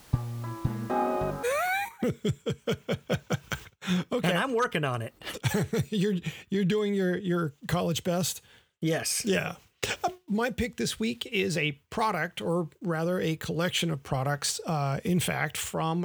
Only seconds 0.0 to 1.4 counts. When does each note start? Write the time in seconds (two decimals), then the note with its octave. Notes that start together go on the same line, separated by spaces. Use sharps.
0.13 A#2 D6
0.44 E4
0.64 A#2 G#3 A#3
0.90 F#2 G#3 B3 C4 F#4 D#5
1.21 G1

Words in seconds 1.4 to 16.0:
Okay. and I'm working on it. you're you're doing your your college best. Yes. Yeah. Uh, My pick this week is a product, or rather a collection of products, uh, in fact, from